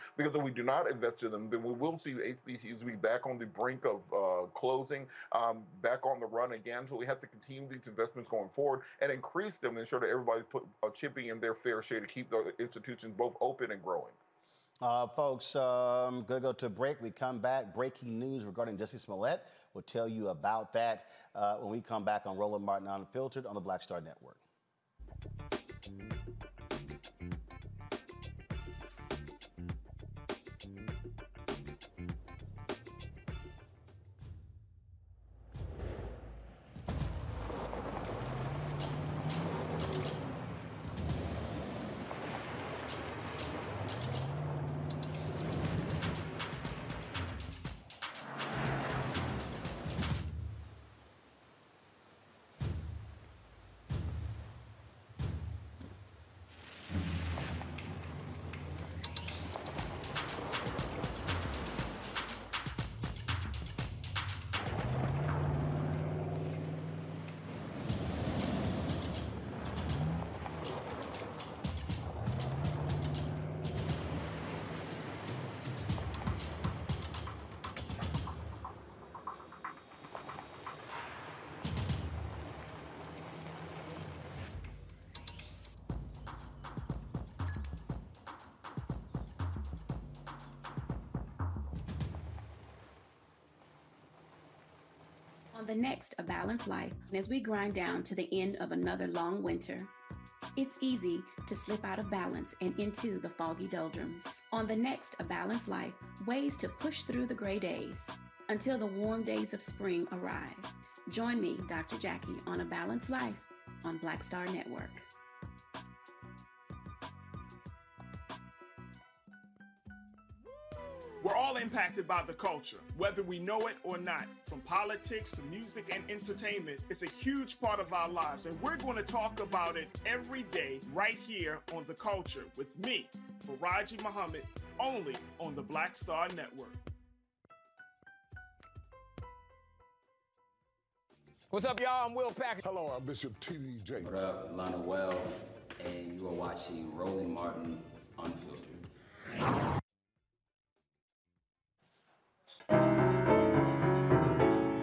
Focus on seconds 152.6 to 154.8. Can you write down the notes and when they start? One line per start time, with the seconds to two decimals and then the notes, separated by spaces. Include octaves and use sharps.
152.69 C2 C3 E3 G#3 D#4
152.98 C2 C3 F#3
153.26 F#2 E3 A3 D#4 A4
153.54 C#2 C#3 E3
153.82 C#2 C#3 F#3
154.10 E1 E2 C3 D#3 F#3
154.39 A2 F#3 C#4 E4 A4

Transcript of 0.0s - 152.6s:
Because if we do not invest in them, then we will see HBCUs be back on the brink of uh, closing, um, back on the run again. So we have to continue these investments going forward and increase them, and ensure that everybody put a chipping in their fair share to keep the institutions both open and growing. Uh, folks, um, gonna go to break. We come back. Breaking news regarding Jussie Smollett. We'll tell you about that uh, when we come back on Roland Martin Unfiltered on the Black Star Network. The next A Balanced Life, as we grind down to the end of another long winter, it's easy to slip out of balance and into the foggy doldrums. On the next A Balanced Life, ways to push through the gray days until the warm days of spring arrive. Join me, Dr. Jackie, on A Balanced Life on Black Star Network. All impacted by the culture, whether we know it or not. From politics to music and entertainment, it's a huge part of our lives, and we're going to talk about it every day right here on The Culture with me, Faraji Muhammad, only on the Black Star Network. What's up, y'all? I'm Will Packer. Hello, I'm Bishop T.D. What up, Lana Well, and you are watching Roland Martin Unfiltered.